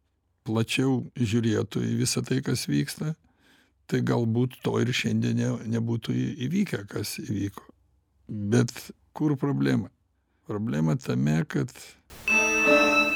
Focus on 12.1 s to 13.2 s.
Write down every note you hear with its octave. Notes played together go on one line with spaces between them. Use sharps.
A3 D#4 E7
D4 E6